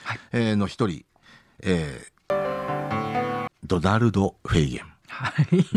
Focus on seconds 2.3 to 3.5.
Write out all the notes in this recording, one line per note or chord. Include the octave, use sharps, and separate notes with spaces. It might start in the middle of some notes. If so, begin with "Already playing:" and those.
Already playing: D#2 D3 G3 D5
C4
D3
A2
B3